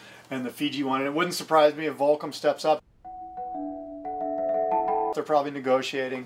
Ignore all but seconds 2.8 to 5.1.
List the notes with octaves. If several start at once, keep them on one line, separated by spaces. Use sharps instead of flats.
E4 F#5
E4
B4 F#5
D4 E5
D4
D4
A4 F#5
D4 E5
C5 E5
E5
A4 F#5
E4 F#5 A5
A4 G5 B5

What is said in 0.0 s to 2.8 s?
and the Fiji one. And it wouldn't surprise me if Volcom steps up.